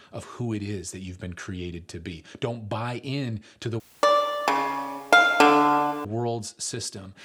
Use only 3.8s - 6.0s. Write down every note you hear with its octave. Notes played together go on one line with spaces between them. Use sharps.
D5
C#3
F5
D3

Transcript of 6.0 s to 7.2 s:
world's system.